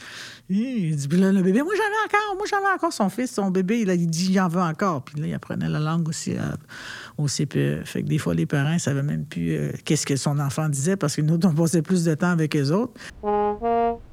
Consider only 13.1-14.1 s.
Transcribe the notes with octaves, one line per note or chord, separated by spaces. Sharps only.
G#3
A#3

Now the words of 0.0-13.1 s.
Il dit, le bébé, moi j'en ai encore, moi j'en ai encore son fils, son bébé, il, il dit, il en veut encore. Puis là, il apprenait la langue aussi euh, au CPE. Fait que des fois, les parents ne savaient même plus euh, qu'est-ce que son enfant disait parce que nous, on passait plus de temps avec eux autres.